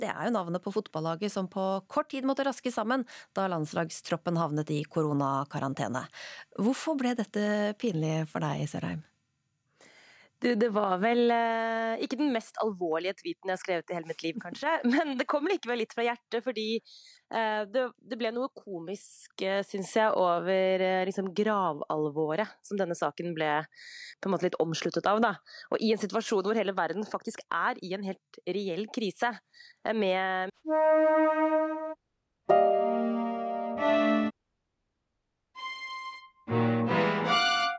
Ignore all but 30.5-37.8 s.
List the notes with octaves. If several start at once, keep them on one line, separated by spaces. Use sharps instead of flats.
D#4
G3 A#3 D#5 F5
A3 D4 E5
C6
A#2 D#3 F#3
E3 G3 G#3 A#3 B3
F5 F#5 D6 F6 F#6